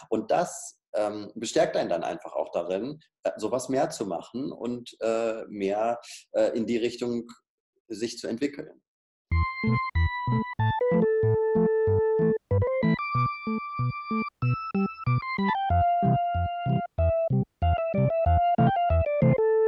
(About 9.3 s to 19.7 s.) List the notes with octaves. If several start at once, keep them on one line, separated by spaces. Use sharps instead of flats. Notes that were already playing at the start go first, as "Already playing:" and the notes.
E2 C6
B2 A3
E2 B5
B2 A3
A2 A5
B4
F3 A3
A4
A2
F3 A3
G2
E3 A3
G2 B4
B4
C5
E3 A3 B5
D6
B2
A3
B2
A3
B2 E6
G3 E6
B2 D6
C6
G3 B5
A5
G5
F2 F5
C3 E3 G3
F2
C3 E3 G3
E2 E5
C3 G3
E2 F5
E5
C3 G3 D5
E5
E2 F5
C3 E3 A3 F5
G5
F5
E2 E5
D5
C3 E3 A3 C5
A4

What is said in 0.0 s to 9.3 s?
Und das ähm, bestärkt einen dann einfach auch darin, äh, sowas mehr zu machen und äh, mehr äh, in die Richtung sich zu entwickeln